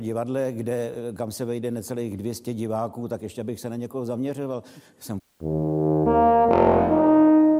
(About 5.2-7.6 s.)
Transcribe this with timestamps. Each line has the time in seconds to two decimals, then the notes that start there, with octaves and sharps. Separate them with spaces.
5.41 D#2
6.06 A#3
6.48 F1
6.88 D#4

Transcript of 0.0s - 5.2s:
divadle, kde, kam se vejde necelých 200 diváků, tak ještě bych se na někoho zaměřoval. Jsem